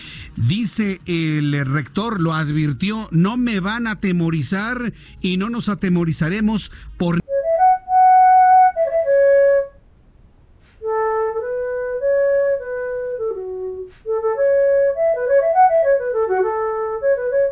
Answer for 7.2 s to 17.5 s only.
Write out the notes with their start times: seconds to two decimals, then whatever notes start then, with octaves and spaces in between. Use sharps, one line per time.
7.29 C#5
7.43 E5
7.58 F#5
7.87 F#5
8.76 E5
8.86 C#5
8.90 E5
9.05 C#5
10.82 A4
11.34 A4
11.41 B4
12.00 C#5
12.59 B4
13.18 A4
13.34 F#4
14.06 A4
14.22 A4
14.36 C#5
14.95 E5
15.15 B4
15.28 C#5
15.41 E5
15.54 F#5
15.69 E5
15.84 C#5
15.99 B4
16.13 A4
16.28 F#4
16.42 A4
17.01 C#5
17.16 B4
17.31 C#5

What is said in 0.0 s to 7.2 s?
Dice el rector, lo advirtió, no me van a atemorizar y no nos atemorizaremos por